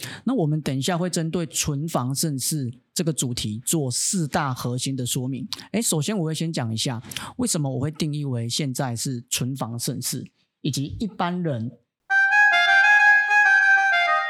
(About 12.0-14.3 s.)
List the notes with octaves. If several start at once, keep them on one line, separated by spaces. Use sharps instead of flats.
G5
G#5
F5
G5
G#5
G#5
G#5
G5
G5
G5
F5
D#5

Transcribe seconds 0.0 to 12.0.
那我们等一下会针对存房盛世这个主题做四大核心的说明。诶，首先我会先讲一下为什么我会定义为现在是存房盛世，以及一般人